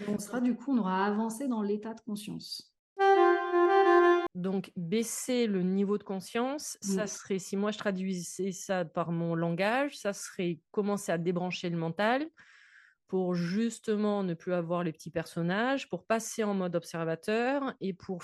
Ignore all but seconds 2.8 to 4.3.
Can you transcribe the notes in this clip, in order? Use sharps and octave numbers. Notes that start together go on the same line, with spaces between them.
G4
F4
F4
G4
F4
F4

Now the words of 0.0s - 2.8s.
on sera du coup, on aura avancé dans l'état de conscience.